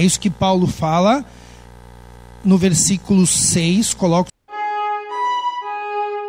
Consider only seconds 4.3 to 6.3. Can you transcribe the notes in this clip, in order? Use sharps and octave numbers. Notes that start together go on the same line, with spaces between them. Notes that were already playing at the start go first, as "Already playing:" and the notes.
G#4
B5
G#4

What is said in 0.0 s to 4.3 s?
isso que Paulo fala no versículo 6. Coloque